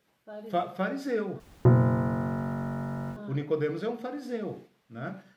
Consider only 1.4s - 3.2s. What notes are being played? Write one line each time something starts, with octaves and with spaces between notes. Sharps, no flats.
F#1 B2